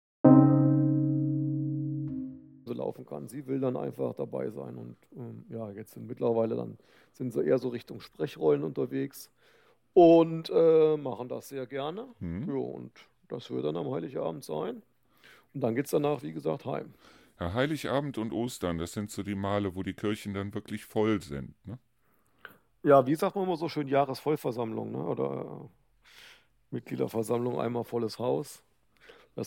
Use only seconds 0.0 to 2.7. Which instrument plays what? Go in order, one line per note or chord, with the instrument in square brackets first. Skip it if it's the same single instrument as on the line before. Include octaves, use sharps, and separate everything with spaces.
[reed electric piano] C#3 C4 D#4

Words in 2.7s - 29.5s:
sie laufen kann. Sie will dann einfach dabei sein. Und ähm, ja, jetzt sind mittlerweile dann sind sie eher so Richtung Sprechrollen unterwegs und äh, machen das sehr gerne. Mhm. Ja, und das wird dann am Heiligabend sein. Und dann geht es danach, wie gesagt, heim. Ja, Heiligabend und Ostern, das sind so die Male, wo die Kirchen dann wirklich voll sind. Ne? Ja, wie sagt man immer so schön, Jahresvollversammlung ne? oder äh, Mitgliederversammlung, einmal volles Haus. Das